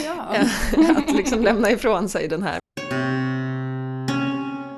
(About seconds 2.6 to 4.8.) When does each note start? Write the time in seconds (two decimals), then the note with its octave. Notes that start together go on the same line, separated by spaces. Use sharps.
2.77 C#5
2.91 C3
4.08 C#4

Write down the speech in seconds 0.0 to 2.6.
ja. att liksom lämna ifrån sig den här